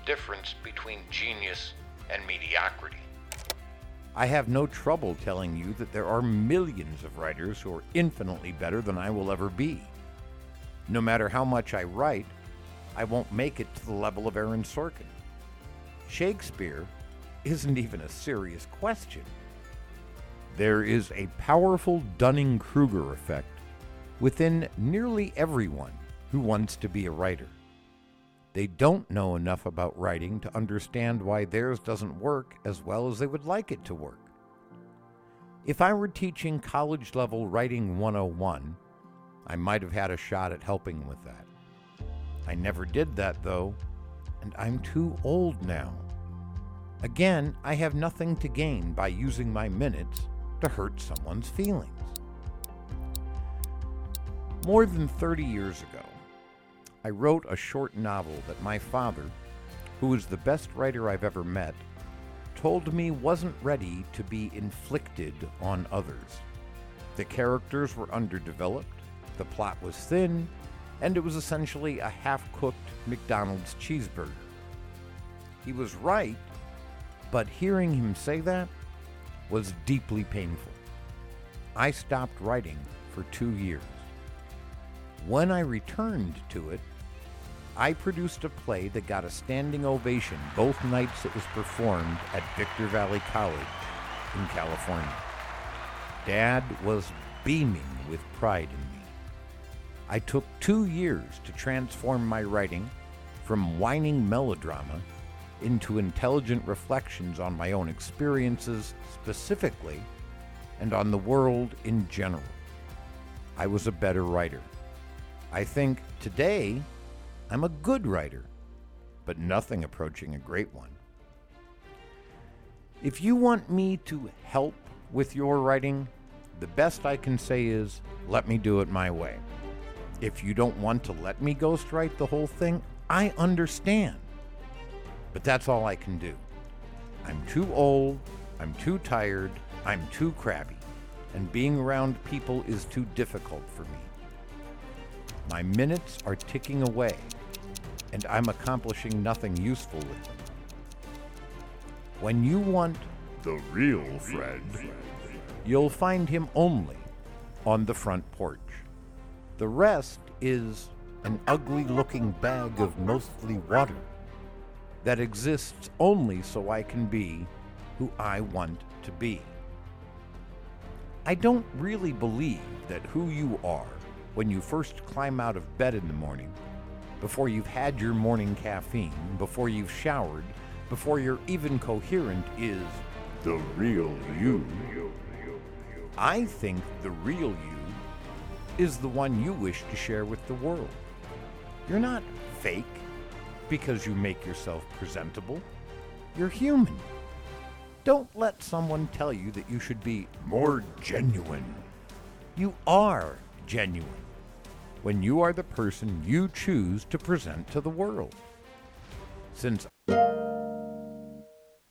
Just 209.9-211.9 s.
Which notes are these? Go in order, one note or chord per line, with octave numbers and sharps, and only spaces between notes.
D2 G3 A#4 D#5 F5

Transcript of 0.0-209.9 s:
difference between genius and mediocrity. I have no trouble telling you that there are millions of writers who are infinitely better than I will ever be. No matter how much I write, I won't make it to the level of Aaron Sorkin. Shakespeare isn't even a serious question. There is a powerful Dunning Kruger effect within nearly everyone who wants to be a writer. They don't know enough about writing to understand why theirs doesn't work as well as they would like it to work. If I were teaching college level Writing 101, I might have had a shot at helping with that. I never did that, though, and I'm too old now. Again, I have nothing to gain by using my minutes to hurt someone's feelings. More than 30 years ago, I wrote a short novel that my father, who is the best writer I've ever met, told me wasn't ready to be inflicted on others. The characters were underdeveloped, the plot was thin, and it was essentially a half cooked McDonald's cheeseburger. He was right, but hearing him say that was deeply painful. I stopped writing for two years. When I returned to it, I produced a play that got a standing ovation both nights it was performed at Victor Valley College in California. Dad was beaming with pride in me. I took two years to transform my writing from whining melodrama into intelligent reflections on my own experiences specifically and on the world in general. I was a better writer. I think today I'm a good writer, but nothing approaching a great one. If you want me to help with your writing, the best I can say is let me do it my way. If you don't want to let me ghostwrite the whole thing, I understand. But that's all I can do. I'm too old, I'm too tired, I'm too crabby, and being around people is too difficult for me. My minutes are ticking away, and I'm accomplishing nothing useful with them. When you want the real Fred, you'll find him only on the front porch. The rest is an ugly looking bag of mostly water that exists only so I can be who I want to be. I don't really believe that who you are when you first climb out of bed in the morning, before you've had your morning caffeine, before you've showered, before you're even coherent is the real you. I think the real you is the one you wish to share with the world. You're not fake because you make yourself presentable. You're human. Don't let someone tell you that you should be more genuine. You are genuine when you are the person you choose to present to the world. Since